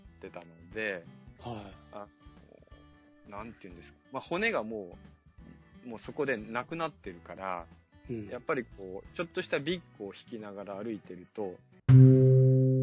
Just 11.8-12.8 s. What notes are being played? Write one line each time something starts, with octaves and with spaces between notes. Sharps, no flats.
C3